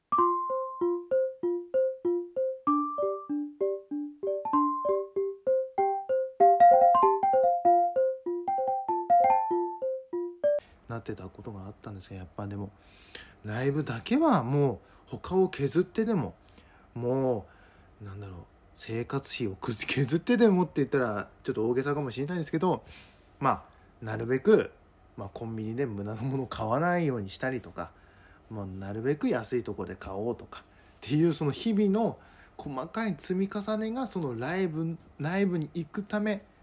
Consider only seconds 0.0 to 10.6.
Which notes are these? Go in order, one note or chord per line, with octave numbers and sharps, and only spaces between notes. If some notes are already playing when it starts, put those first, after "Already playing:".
D6
F4 C6
C5
F4
C5
F4
C5
F4
C5
D4 D6
G4 D5
D4
G4 D5
D4
G4 D5
A5
D4 C6
G4 D5
G4
C5
G4 G5
C5
G4 F5
F5
C5 G5
F5
C6
G4 A5
G5
C5
F5
F4 F5
C5
F4
G5
C5
G5
F4 A5
F5
C5 G5
A5
F4
C5
F4
D5